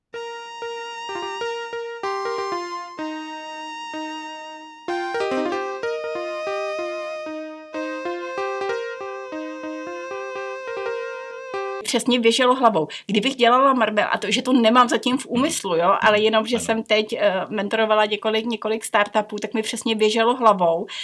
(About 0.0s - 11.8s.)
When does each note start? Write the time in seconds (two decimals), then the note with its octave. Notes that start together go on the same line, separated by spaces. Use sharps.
0.14 A#4 A#5
0.62 A#4
1.09 G4
1.15 F4
1.22 G4
1.41 A#4
1.73 A#4
2.03 G4 C6
2.25 A#4
2.38 G4
2.52 F4
2.99 D#4 A#5
3.93 D#4
4.88 F4 G5
5.14 A#4
5.20 G4 D#5
5.31 C4
5.37 D#4
5.45 F4
5.52 G4 C5
5.83 A#4 D#5
6.04 A#4
6.15 F4
6.47 G4
6.79 F4
7.26 D#4
7.73 D#4 C5
8.05 F4
8.21 C5
8.38 G4
8.61 G4
8.68 A#4 C5
9.01 G4
9.32 D#4
9.63 D#4
9.87 F4
10.11 G4
10.35 G4
10.67 A#4
10.77 G4
10.86 A#4
11.54 G4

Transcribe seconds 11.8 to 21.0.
přesně běželo hlavou. Kdybych dělala marmelád, a to, že to nemám zatím v úmyslu, jo, ale jenom, že ano. jsem teď uh, mentorovala několik, několik startupů, tak mi přesně běželo hlavou.